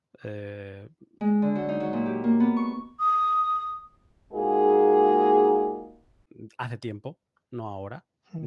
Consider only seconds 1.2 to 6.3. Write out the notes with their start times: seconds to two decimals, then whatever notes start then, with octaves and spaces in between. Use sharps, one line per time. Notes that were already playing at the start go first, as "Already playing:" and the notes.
1.21 G#3
1.42 D3
1.55 F#3
1.69 D#4
1.80 F#3
1.93 A#2
2.06 G4
2.24 A#3
2.40 B3
2.57 C#6
3.00 D#6
4.33 A#2 G#3 A#3 D#4 F#4 G#4